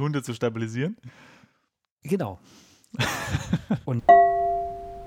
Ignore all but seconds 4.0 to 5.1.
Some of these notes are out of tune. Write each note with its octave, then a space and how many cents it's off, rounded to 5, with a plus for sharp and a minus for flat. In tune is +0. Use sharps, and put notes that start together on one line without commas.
G4 +0 F5 -20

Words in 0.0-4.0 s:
Hunde zu stabilisieren. Genau. Und